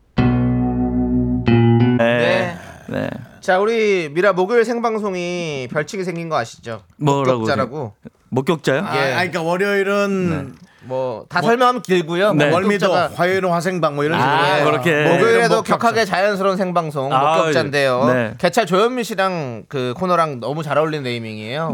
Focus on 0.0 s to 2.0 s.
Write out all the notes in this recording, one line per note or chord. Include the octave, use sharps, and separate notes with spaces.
B1 B2
A#2
B2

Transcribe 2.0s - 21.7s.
예. 네. 네. 자 우리 미라 목요일 생방송이 별칭이 생긴 거 아시죠? 뭐라고? 목격자라고 목격자요? 아, 예. 아니, 그러니까 월요일은 뭐다 설명하면 길고요 네. 뭐 월미도 목격자가 화요일은 화생방 뭐 이런 식으로. 아, 해요. 그렇게. 목요일에도 목격자. 격하게 자연스러운 생방송 아, 목격자인데요. 네. 개찰 조현민 씨랑 그 코너랑 너무 잘 어울리는 네이밍이에요.